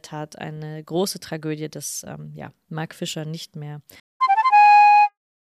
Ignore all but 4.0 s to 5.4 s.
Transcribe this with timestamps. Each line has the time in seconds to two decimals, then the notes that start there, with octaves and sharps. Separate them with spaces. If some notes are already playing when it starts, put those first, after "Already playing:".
4.21 C6
4.28 G5
4.36 A5
4.44 C6
4.51 G#5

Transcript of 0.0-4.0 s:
Tat eine große Tragödie, dass ähm, ja, Mark Fischer nicht mehr